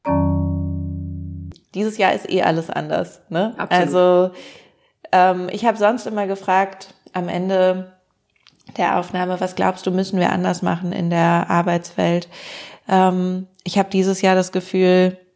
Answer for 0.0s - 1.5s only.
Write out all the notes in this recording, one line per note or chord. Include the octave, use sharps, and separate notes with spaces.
F2 D#3 F#3 C#4 D5 A#5